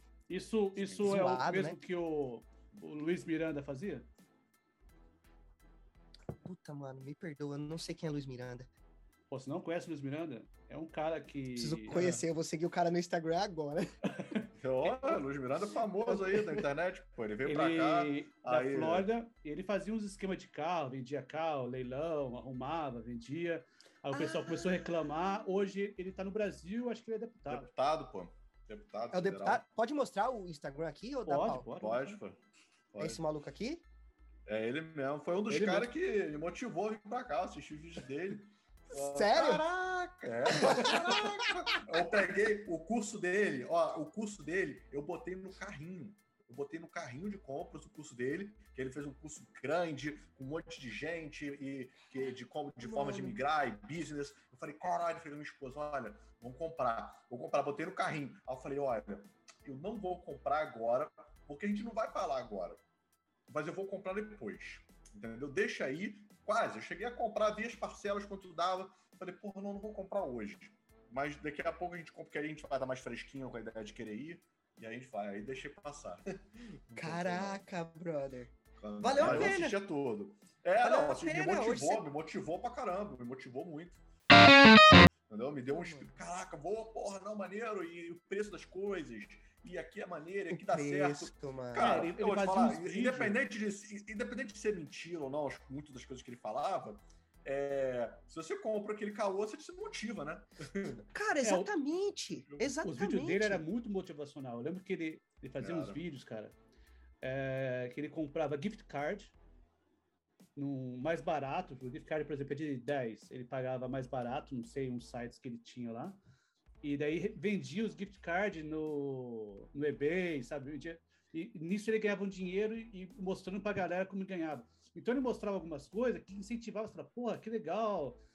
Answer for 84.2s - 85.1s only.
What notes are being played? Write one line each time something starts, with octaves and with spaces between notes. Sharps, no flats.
D4 F5
C#4
A3
D#5
F#2 F3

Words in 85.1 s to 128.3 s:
Entendeu? Me deu um espírito. Caraca, boa, porra, não, maneiro. E o preço das coisas. E aqui é maneiro, e aqui o dá preço, certo. Mano. Cara, ele, eu vou te falar, independente de, independente de ser mentira ou não, muitas das coisas que ele falava, é, se você compra aquele caô, você se motiva, né? Cara, exatamente. É, o, exatamente. Os vídeos dele era muito motivacional. Eu lembro que ele, ele fazia cara. uns vídeos, cara, é, que ele comprava gift card no mais barato, o gift card, por exemplo, é de 10, ele pagava mais barato, não sei, uns sites que ele tinha lá, e daí vendia os gift cards no, no eBay, sabe? E nisso ele ganhava um dinheiro e mostrando pra galera como ele ganhava. Então ele mostrava algumas coisas que incentivava, você fala, porra, que legal.